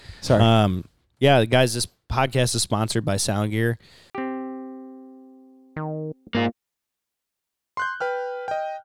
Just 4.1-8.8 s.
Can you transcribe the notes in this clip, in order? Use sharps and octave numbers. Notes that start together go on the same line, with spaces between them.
C4 G4
D#3
G#2 A#3 F4
C6 F#6 G6
B4 G5 F6
D#5 G5